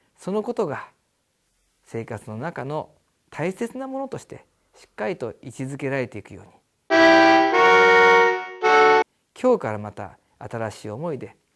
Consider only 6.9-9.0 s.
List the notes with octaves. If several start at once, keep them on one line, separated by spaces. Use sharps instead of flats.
E4 G4 G5
F#4 A#4
F#4 A4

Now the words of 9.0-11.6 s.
今日からまた新しい思いで